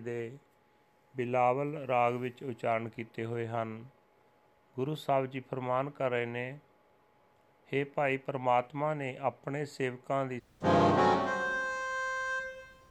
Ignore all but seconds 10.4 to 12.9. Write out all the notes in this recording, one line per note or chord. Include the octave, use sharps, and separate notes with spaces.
G2 C3 D#3 F3 G#3
F#3 G3 A3 C4 C#4 F#4
C5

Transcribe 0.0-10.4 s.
ਦੇ ਬਿਲਾਵਲ ਰਾਗ ਵਿੱਚ ਉਚਾਰਨ ਕੀਤੇ ਹੋਏ ਹਨ। ਗੁਰੂ ਸਾਹਿਬ ਜੀ ਫਰਮਾਨ ਕਰ ਰਹੇ ਨੇ हे ਭਾਈ, ਪ੍ਰਮਾਤਮਾ ਨੇ ਆਪਣੇ ਸੇਵਕਾਂ ਦੀ